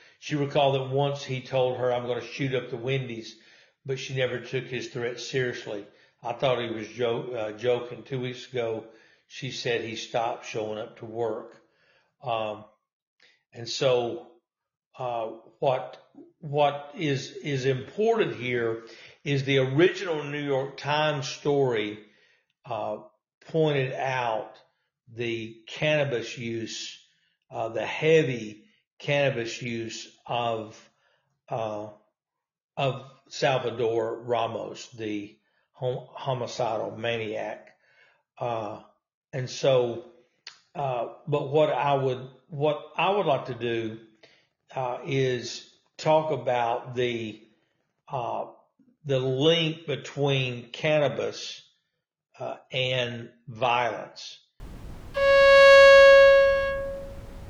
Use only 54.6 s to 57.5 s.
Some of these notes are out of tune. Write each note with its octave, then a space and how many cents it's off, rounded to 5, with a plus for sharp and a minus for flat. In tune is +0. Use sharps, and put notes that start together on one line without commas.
C#5 -10